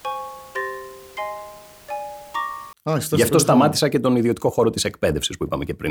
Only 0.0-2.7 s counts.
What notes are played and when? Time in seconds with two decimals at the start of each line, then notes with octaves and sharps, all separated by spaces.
0.05 C5 G#5 C#6
0.55 G4 C5 C6 A6 A#6
1.17 D#5 G#5 C6 C7
1.89 D5 G#5
2.34 A#5 C#6 D6 A#6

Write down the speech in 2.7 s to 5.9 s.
Α, Γι' αυτό σταμάτησα και τον ιδιωτικό χώρο της εκπαίδευσης που είπαμε και πριν.